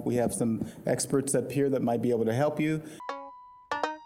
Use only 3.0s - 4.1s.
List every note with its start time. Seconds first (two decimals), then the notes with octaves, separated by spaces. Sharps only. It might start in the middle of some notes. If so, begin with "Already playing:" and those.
Already playing: B5
3.09 C#4
3.71 D4 A#5
3.83 D#4